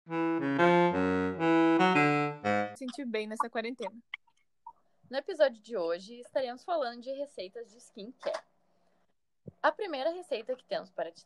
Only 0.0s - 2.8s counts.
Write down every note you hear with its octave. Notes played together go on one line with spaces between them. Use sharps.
E3
C#3
F3
F#2
E3
F#3
D3
G#2